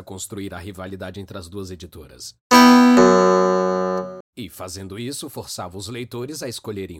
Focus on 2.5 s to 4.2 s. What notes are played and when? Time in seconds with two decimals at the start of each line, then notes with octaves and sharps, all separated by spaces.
2.51 B3 E4 G5
2.97 F#2